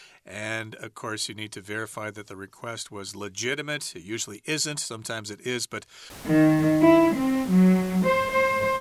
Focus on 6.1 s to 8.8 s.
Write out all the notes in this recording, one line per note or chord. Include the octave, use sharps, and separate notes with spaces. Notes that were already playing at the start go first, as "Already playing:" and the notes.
D#3
E4
C4
F#3
C5
C5